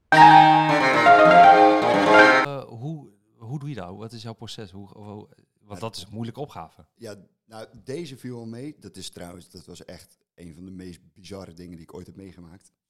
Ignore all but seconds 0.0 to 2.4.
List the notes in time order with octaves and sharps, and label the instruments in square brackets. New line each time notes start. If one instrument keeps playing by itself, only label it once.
[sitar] D#3 [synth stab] G5 A#5
[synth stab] G#5
G5
[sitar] D3
C3
A#2
[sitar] G#2 [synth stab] F5
[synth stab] D#5
[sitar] F2
[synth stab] F5
[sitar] G#2 [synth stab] G5
[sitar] A#2
G2
G#2
[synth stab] F5
[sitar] C3 [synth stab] G5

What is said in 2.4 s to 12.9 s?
hoe, hoe doe je dat? Wat is jouw proces? Hoe, hoe- want dat is een moeilijke opgave. Ja, nou, deze viel al mee. Dat is trouwens, dat was echt een van de meest bizarre dingen die ik ooit heb meegemaakt.